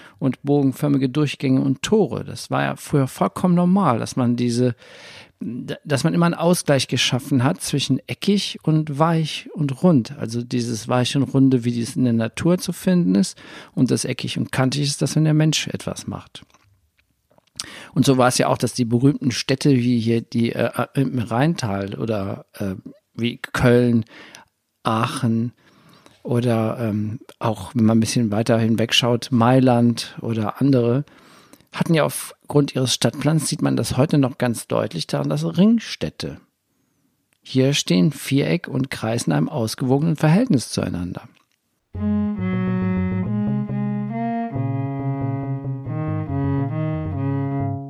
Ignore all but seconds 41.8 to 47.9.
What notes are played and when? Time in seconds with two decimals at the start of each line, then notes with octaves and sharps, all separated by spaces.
41.95 F#2 G#3
42.39 G#2 F#3
42.53 A#2
42.67 A#2
42.82 G#2
42.97 F#2
43.11 G#2
43.26 A#2 G#3
43.47 C3
43.69 C3 G#3
44.12 A#3
44.56 A#2 C#3
44.99 C3
45.21 A#2
45.43 C3
45.64 C3
45.86 A#2 D#3
46.08 G#2
46.29 F#2 C#3
46.44 F#2
46.58 A#2
46.73 D#3
46.94 F2
47.05 F#2
47.16 G#2 C#3
47.60 G#2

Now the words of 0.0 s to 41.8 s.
und bogenförmige Durchgänge und Tore. Das war ja früher vollkommen normal, dass man diese dass man immer einen Ausgleich geschaffen hat zwischen eckig und weich und rund. Also dieses weich und runde, wie dies in der Natur zu finden ist, und das eckig und kantig ist, dass wenn der Mensch etwas macht. Und so war es ja auch, dass die berühmten Städte wie hier die äh, im Rheintal oder äh, wie Köln, Aachen oder ähm, auch, wenn man ein bisschen weiter hinwegschaut, Mailand oder andere, hatten ja aufgrund ihres Stadtplans, sieht man das heute noch ganz deutlich daran, dass Ringstädte. Hier stehen Viereck und Kreis in einem ausgewogenen Verhältnis zueinander.